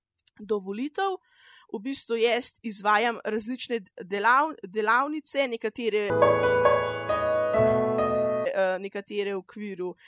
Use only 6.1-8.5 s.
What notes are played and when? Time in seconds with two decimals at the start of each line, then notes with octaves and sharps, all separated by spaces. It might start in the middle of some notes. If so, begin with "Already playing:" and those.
Already playing: A2 E3 B3 G#4 B4
6.22 C#5
6.43 B4
6.65 C#5
7.09 D#5
7.53 B2 A3 E5
7.98 D#5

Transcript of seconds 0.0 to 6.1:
do volitev, v bistvu jaz izvajam različne delav, delavnice, nekatere,